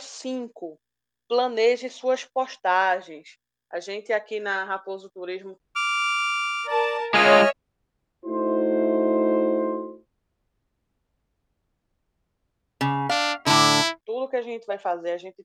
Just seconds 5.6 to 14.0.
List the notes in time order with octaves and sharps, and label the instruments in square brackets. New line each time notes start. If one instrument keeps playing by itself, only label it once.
[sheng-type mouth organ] D6 F6
[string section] A#4 A5 [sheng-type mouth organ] D5
[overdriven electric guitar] G#3 F4 [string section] C#5 E5 [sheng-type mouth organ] D#5 G#5 F6
[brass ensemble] A3 D#4 E4 F#4 C5
[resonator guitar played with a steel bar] C#3
[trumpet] D4 [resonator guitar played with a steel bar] F5
[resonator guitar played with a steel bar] A2 D3 [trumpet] E4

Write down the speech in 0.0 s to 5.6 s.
5. Planeje suas postagens. A gente aqui na Raposo Turismo,